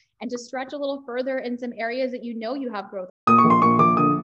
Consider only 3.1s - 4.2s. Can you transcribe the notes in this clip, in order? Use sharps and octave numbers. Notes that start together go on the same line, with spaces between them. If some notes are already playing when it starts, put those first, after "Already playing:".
A#2 D#6
C#6
A#1
C6
A#2 C#6
A#1 D6
D3 D#6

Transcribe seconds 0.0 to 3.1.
and to stretch a little further in some areas that you know you have growth